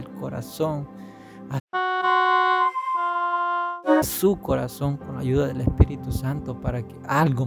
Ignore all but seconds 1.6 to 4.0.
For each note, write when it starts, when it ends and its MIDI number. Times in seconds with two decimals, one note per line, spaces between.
1.74 1.97 66
2.03 2.65 66
2.03 3.39 84
2.97 3.79 65
3.86 3.99 63
3.86 3.99 66
3.86 3.99 73